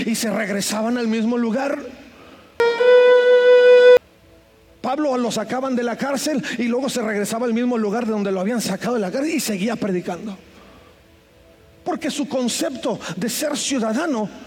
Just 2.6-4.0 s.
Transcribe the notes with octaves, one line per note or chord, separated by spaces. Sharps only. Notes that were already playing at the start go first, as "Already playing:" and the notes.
Already playing: A#4
B4